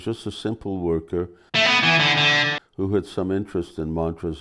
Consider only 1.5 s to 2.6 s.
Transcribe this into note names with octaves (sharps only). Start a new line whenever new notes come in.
A3
B3
E3
D3
D3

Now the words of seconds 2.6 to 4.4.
who had some interest in mantras